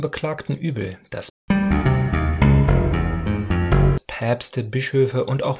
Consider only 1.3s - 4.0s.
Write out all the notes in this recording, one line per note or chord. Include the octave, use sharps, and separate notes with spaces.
G3
D2
C3
D#2
C#2
F1
E2
G#2
F2
F#1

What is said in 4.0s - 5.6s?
Päpste, Bischöfe und auch